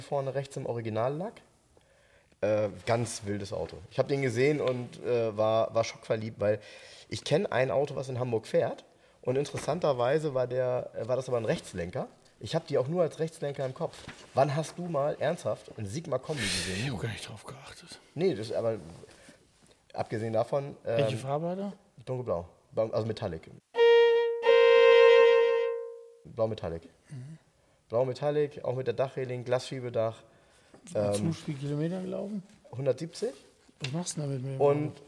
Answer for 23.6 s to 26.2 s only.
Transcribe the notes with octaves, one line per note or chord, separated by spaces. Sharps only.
A#4
A#4 C5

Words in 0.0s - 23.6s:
vorne rechts im Originallack. Äh, ganz wildes Auto. Ich habe den gesehen und äh, war, war schockverliebt, weil ich kenne ein Auto, was in Hamburg fährt. Und interessanterweise war, der, äh, war das aber ein Rechtslenker. Ich habe die auch nur als Rechtslenker im Kopf. Wann hast du mal ernsthaft ein Sigma Kombi gesehen? Ich habe gar nicht drauf geachtet. Nee, das ist aber abgesehen davon. Welche Ähm, Farbe hat er? dunkelblau. Blau, also Metallic.